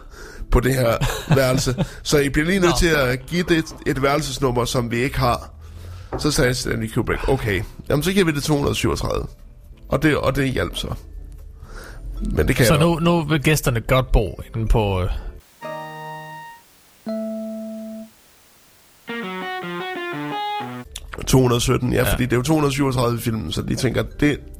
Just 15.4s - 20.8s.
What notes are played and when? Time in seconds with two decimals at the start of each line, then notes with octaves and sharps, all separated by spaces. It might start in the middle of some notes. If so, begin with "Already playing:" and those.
15.62 D#3 A#3 D#5 A#5
17.07 A3 E5
19.09 A#3
19.23 F#3
19.42 F#4
19.63 F3
19.80 F#4
19.97 F4
20.13 D3
20.32 G#4
20.60 B2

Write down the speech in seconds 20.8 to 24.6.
Øh, 217, ja, ja, fordi det er jo 237 i filmen, så de tænker, det,